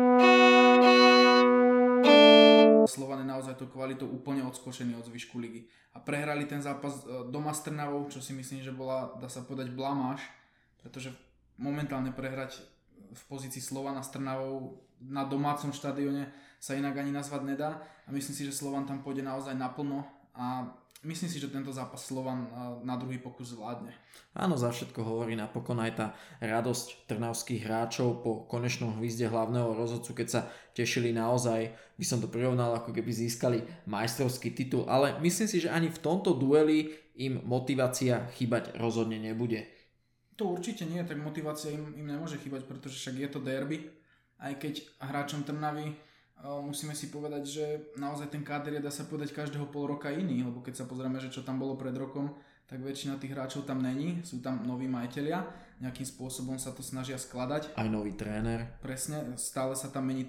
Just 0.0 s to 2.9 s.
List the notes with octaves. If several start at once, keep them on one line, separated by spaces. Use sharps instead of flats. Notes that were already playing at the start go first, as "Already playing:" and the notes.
Already playing: B3
F#4
F#4
A3 D4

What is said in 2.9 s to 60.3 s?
Slovan je naozaj to kvalitou úplne odskočený od zvyšku ligy. A prehrali ten zápas e, doma s Trnavou, čo si myslím, že bola, dá sa povedať, blamáž, pretože momentálne prehrať v pozícii Slovana s Trnavou na domácom štadióne sa inak ani nazvať nedá a myslím si, že Slovan tam pôjde naozaj naplno a myslím si, že tento zápas Slovan na druhý pokus zvládne. Áno, za všetko hovorí napokon aj tá radosť trnavských hráčov po konečnom hvizde hlavného rozhodcu, keď sa tešili naozaj, by som to prirovnal, ako keby získali majstrovský titul, ale myslím si, že ani v tomto dueli im motivácia chýbať rozhodne nebude. To určite nie, tak motivácia im, im nemôže chýbať, pretože však je to derby, aj keď hráčom Trnavy musíme si povedať, že naozaj ten káder je, dá sa povedať, každého pol roka iný, lebo keď sa pozrieme, že čo tam bolo pred rokom, tak väčšina tých hráčov tam není, sú tam noví majiteľia, nejakým spôsobom sa to snažia skladať. Aj nový tréner. Presne, stále sa tam mení